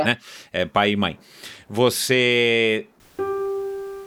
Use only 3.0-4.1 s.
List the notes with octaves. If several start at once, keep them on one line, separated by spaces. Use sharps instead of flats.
G4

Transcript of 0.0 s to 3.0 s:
uhum. né? É, pai e mãe. Você